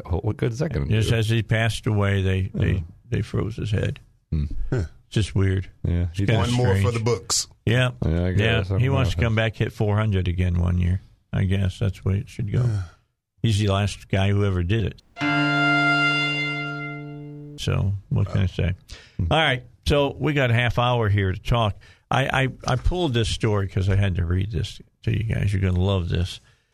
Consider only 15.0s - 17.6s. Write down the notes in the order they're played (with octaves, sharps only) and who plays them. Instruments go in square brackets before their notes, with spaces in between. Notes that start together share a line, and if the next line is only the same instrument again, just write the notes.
[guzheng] D3 [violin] F5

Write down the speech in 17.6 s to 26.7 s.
So what can I say? All right. So we got a half hour here to talk. I I, I pulled this story because I had to read this to you guys. You're going to love this.